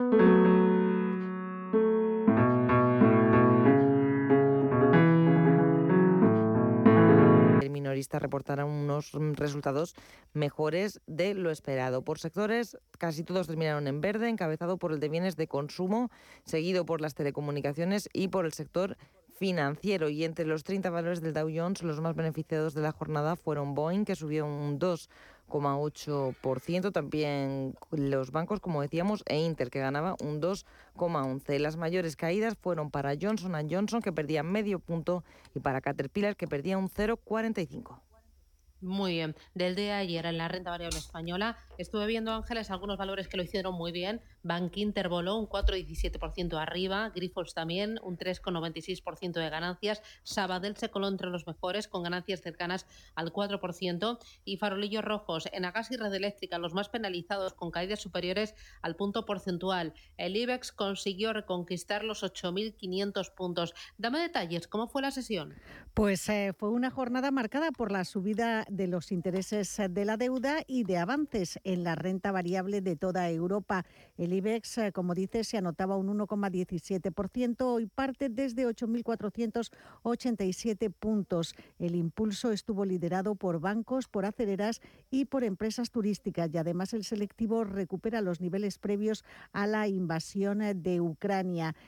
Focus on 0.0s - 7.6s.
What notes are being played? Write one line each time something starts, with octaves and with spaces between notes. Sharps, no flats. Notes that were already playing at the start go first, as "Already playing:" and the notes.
Already playing: B3
A3
F#3
A3
F#3
A3
A2
B2
B2
A2
B2
C#3
C#3
C#3
B2
C#3
E3
C#3
E3
C#3
E3
F#3
A2
B2
A2
E3
C#3
B2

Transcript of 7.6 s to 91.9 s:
el minorista reportara unos resultados mejores de lo esperado. Por sectores, casi todos terminaron en verde, encabezado por el de bienes de consumo, seguido por las telecomunicaciones y por el sector financiero y entre los 30 valores del Dow Jones los más beneficiados de la jornada fueron Boeing que subió un 2,8%, también los bancos como decíamos e Inter que ganaba un 2,11%. Las mayores caídas fueron para Johnson Johnson que perdía medio punto y para Caterpillar que perdía un 0,45%. Muy bien. Del de ayer en la renta variable española estuve viendo, Ángeles, algunos valores que lo hicieron muy bien. Bank Inter voló un 4,17% arriba, Grifols también un 3,96% de ganancias, Sabadell se coló entre los mejores con ganancias cercanas al 4% y Farolillos Rojos en Agas y Red Eléctrica los más penalizados con caídas superiores al punto porcentual. El IBEX consiguió reconquistar los 8.500 puntos. Dame detalles, ¿cómo fue la sesión? Pues eh, fue una jornada marcada por la subida de los intereses de la deuda y de avances en la renta variable de toda Europa. El IBEX, eh, como dice, se anotaba un 1,17% y parte desde 8.487 puntos. El impulso estuvo liderado por bancos, por aceleras y por empresas turísticas y además el selectivo recupera los niveles previos a la invasión de Ucrania.